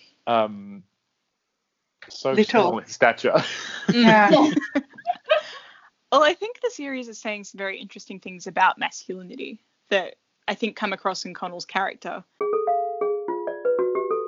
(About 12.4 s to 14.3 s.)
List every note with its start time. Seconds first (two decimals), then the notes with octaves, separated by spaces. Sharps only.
12.41 G#4
12.53 A4
12.67 F5
13.01 G#4
13.28 F4
13.47 D5
13.65 B4
13.79 F#4
13.95 G4
14.11 A4